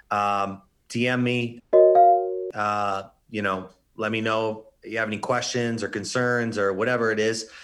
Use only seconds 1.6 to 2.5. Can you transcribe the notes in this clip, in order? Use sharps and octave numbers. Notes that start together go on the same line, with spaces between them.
F#4 A#4 C#5 D#5
F5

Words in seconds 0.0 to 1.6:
Um, DM me.